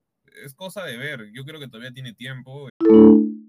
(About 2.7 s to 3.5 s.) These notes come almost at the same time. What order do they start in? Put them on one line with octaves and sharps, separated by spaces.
E4 A4 A3 D4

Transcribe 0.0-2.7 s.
es cosa de ver. Yo creo que todavía tiene tiempo.